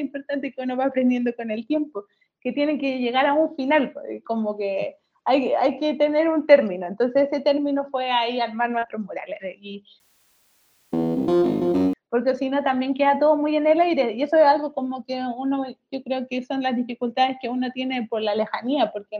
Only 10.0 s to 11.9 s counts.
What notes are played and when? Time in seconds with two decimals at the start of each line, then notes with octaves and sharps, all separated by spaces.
10.93 E2
11.16 C2
11.28 F3
11.44 G#1
11.61 F3
11.74 F#2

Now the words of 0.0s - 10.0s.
importante que uno va aprendiendo con el tiempo, que tiene que llegar a un final, pues, como que hay, hay que tener un término, entonces ese término fue ahí armar nuestros murales, y,